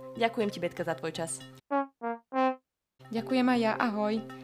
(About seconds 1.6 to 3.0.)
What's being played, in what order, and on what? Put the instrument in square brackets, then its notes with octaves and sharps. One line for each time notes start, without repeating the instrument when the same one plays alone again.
[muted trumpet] C#4
A#3
C4